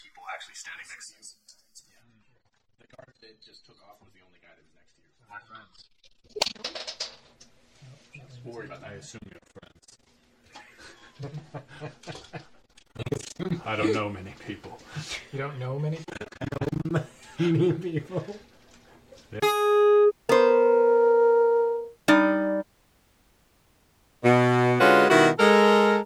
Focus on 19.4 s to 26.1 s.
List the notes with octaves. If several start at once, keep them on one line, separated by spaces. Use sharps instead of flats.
G#4
B3 A#4 C5
G3 D#4 D5
B2
D3 G#3 C#4 F4 F#4 B4
B2 D#3 G3 E4 F#4
G#3 A4 A#4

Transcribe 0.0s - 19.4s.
people actually standing next to you. Yeah. The guard that just took off was the only guy that was next to you. My friends. We'll worry about I assume you're friends. I don't know many people. You don't know many? people. They